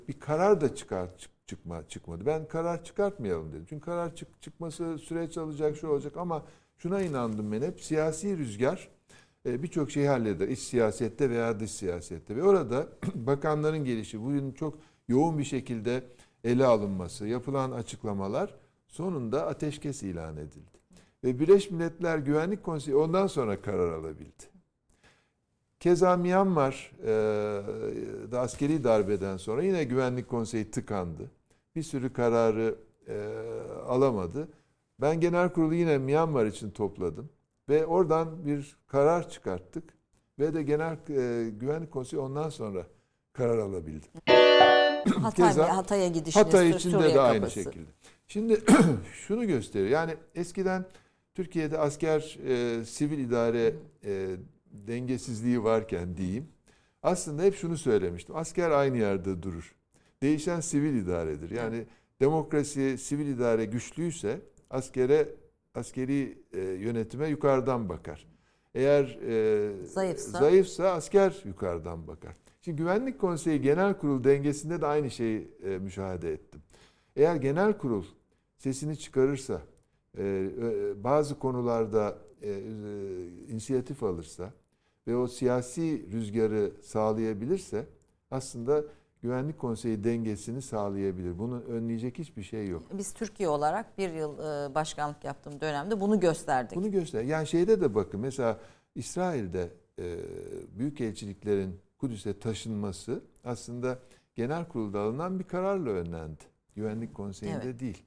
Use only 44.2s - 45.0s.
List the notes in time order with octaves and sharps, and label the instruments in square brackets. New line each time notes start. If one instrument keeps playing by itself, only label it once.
[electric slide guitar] D4 [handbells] F#4 B4 D#5
[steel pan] F#5